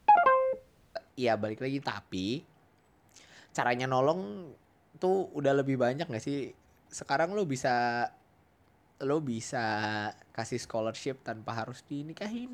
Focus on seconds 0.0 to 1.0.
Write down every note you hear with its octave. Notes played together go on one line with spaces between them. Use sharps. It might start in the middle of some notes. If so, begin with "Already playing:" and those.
G#5
F5
C5